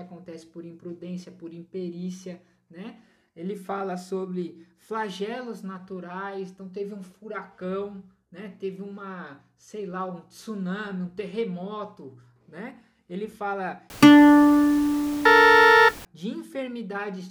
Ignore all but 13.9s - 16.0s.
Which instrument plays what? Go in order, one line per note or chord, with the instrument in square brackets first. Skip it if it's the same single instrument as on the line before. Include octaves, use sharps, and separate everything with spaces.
[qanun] D4
[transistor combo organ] A4 A#4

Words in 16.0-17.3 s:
de enfermidades